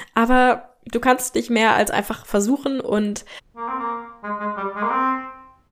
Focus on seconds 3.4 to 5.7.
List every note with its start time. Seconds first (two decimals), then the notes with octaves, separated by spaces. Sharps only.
3.57 A#3
3.68 C4
3.79 A#3
4.23 G#3
4.40 G#3
4.57 G3
4.76 G#3
4.83 A#3
4.90 C4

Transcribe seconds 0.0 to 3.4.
aber du kannst nicht mehr als einfach versuchen und